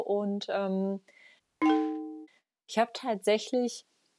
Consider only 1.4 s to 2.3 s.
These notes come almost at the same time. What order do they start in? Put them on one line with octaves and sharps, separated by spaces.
D#4 G5 A4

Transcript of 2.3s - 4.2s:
ich habe tatsächlich